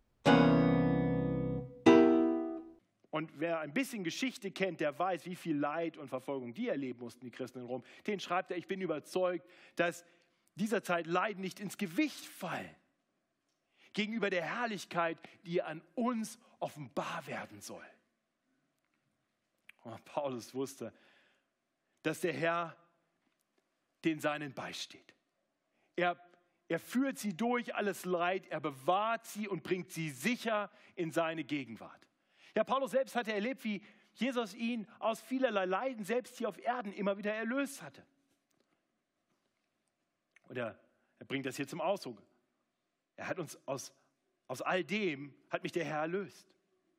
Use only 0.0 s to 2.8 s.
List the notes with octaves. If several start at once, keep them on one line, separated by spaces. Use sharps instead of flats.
C2 E3 A#3 B3 C#4 F#5
B3 E4 G4 A#4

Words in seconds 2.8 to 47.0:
und wer ein bisschen Geschichte kennt, der weiß, wie viel Leid und Verfolgung die erleben mussten, die Christen in Rom. Den schreibt er, ich bin überzeugt, dass dieser Zeit Leiden nicht ins Gewicht fallen gegenüber der Herrlichkeit, die an uns offenbar werden soll. Und Paulus wusste, dass der Herr den Seinen beisteht. Er, er führt sie durch alles Leid, er bewahrt sie und bringt sie sicher in seine Gegenwart. Ja, Paulus selbst hatte erlebt, wie Jesus ihn aus vielerlei Leiden, selbst hier auf Erden, immer wieder erlöst hatte. Und er, er bringt das hier zum Ausdruck. Er hat uns aus, aus all dem, hat mich der Herr erlöst.